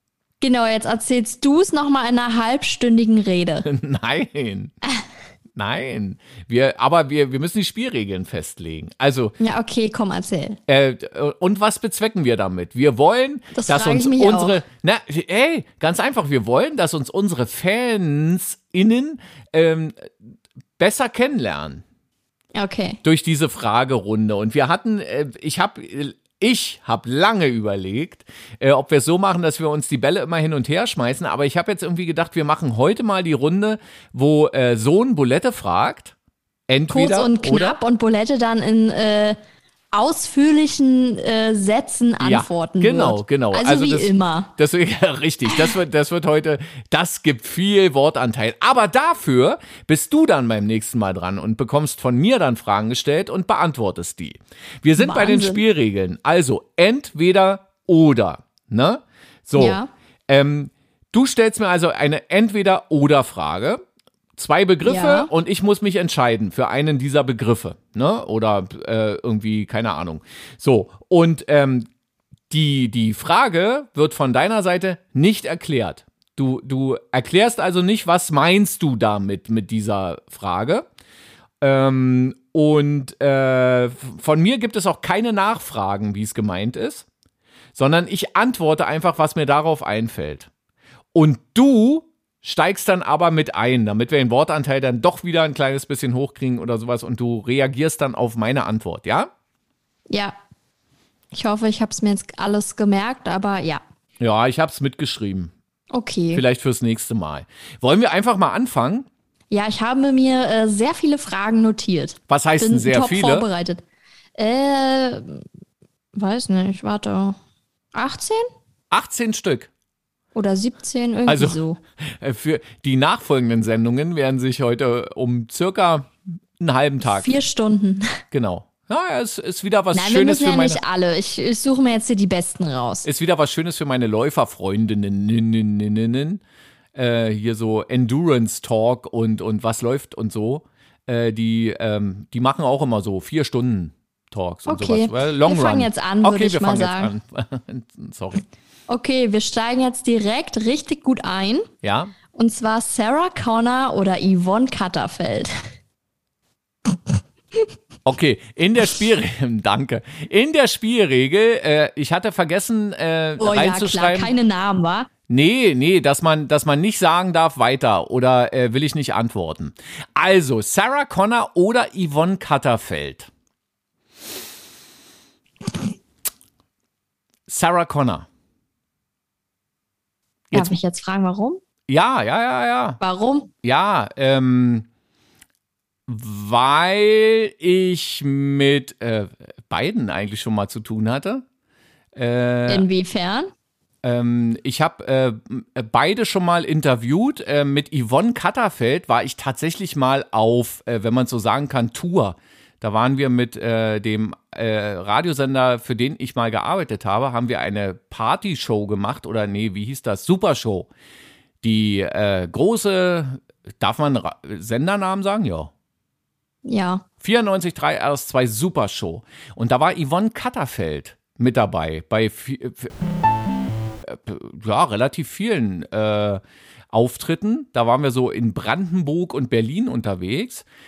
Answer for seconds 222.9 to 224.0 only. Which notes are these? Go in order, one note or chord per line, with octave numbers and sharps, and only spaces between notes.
E3 G3
A2 A5
G3 C4
A2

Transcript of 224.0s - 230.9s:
ja, relativ vielen äh, Auftritten. Da waren wir so in Brandenburg und Berlin unterwegs.